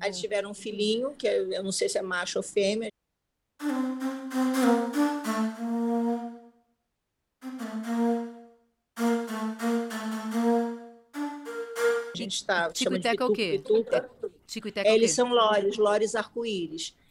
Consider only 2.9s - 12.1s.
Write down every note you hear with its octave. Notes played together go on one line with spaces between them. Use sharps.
D4
C4
C4
C4
C4
A#3
D4
A3
A#3
C4
A#3
A3
A#3
A#3
A3
A#3
A3
A3
A#3
D4
A#4
A#4